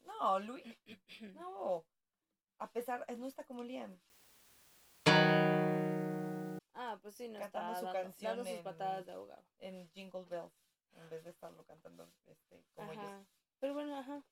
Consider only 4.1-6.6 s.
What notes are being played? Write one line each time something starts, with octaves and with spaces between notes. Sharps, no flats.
D#3 F#3 B5